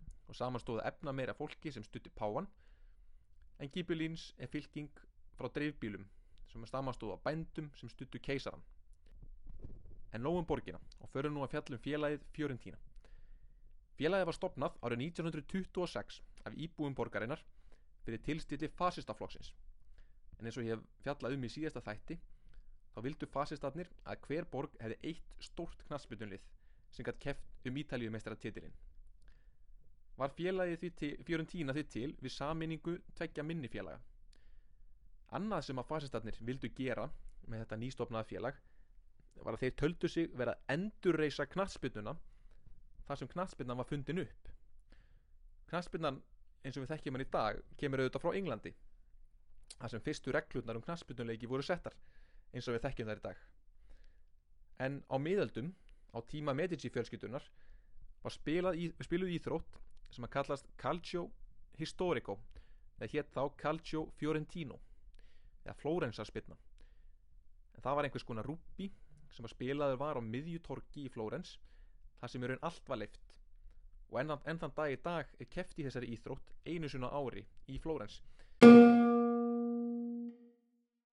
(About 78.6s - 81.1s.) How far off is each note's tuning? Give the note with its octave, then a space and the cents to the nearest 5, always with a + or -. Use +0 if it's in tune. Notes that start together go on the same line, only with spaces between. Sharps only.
A#3 +30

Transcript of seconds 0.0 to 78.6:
og samanstóða efna meira fólki sem stutti páan en Gibelins er fylking frá dreifbílum sem samanstóða bændum sem stuttu keisaran en nógum borgina og förum nú að fjallum félagið Fiorentína félagið var stopnað árið 1926 af íbúum borgarinnar fyrir tilstilli fasistaflokksins en eins og ég hef fjallað um í síðasta þætti þá vildu fasistarnir að hver borg hefði eitt stórt knassbytunlið sem gætt keft um Ítalíu meistara titilinn var félagið til, Fiorentína því til við saminningu tveggja minni félaga. Annað sem að fasistarnir vildu gera með þetta nýstofnaða félag var að þeir töldu sig vera að endurreisa knatsbytuna þar sem knatsbytnan var fundin upp. Knatsbytnan eins og við þekkjum hann í dag kemur auðvitað frá Englandi þar sem fyrstu reglurnar um knatsbytnuleiki voru settar eins og við þekkjum þær í dag. En á miðöldum á tíma Medici fjölskyldunar var í, spiluð íþrótt sem að kallast Calcio Historico eða hétt þá Calcio Fiorentino eða Flórensa spilna en það var einhvers konar rúbi sem að spilaður var á miðjutorki í Flórens þar sem er einn allt var leift og enn, enn þann dag í dag er keft í þessari íþrótt einu svona ári í Flórens